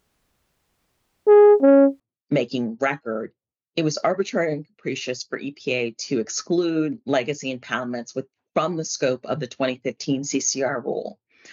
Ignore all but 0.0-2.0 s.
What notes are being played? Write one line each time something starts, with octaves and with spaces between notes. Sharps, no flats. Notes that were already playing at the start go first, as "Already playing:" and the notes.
G#4
C#4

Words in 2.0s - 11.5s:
making record, it was arbitrary and capricious for EPA to exclude legacy impoundments with, from the scope of the 2015 CCR rule.